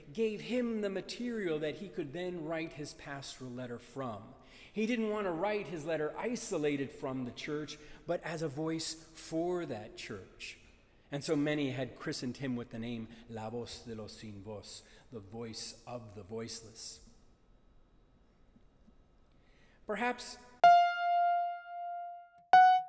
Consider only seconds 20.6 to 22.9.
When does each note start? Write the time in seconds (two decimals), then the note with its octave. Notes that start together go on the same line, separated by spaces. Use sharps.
20.64 F5
22.53 F#5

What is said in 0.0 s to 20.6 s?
gave him the material that he could then write his pastoral letter from. He didn't want to write his letter isolated from the church, but as a voice for that church. And so many had christened him with the name La Voz de los Sin Voz, the voice of the voiceless. Perhaps